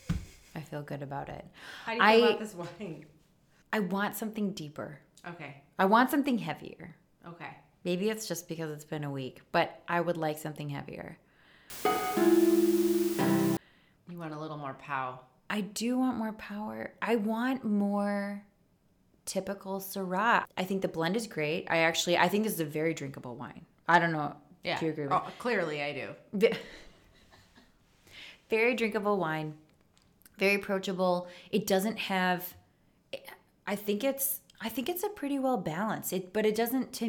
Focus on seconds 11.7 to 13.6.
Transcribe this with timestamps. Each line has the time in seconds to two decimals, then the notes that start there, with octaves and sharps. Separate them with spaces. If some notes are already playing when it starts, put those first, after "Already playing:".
11.85 G#4 F#5
12.17 G#3 E4 F4
13.19 G2 C3 E3 G3